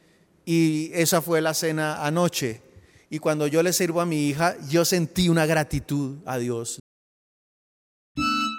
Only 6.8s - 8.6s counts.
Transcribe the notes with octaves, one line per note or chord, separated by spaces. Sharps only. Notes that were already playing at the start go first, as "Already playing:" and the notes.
A3 B3 D4 E6 F#6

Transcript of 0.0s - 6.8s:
y esa fue la cena anoche. Y cuando yo le sirvo a mi hija, yo sentí una gratitud a Dios.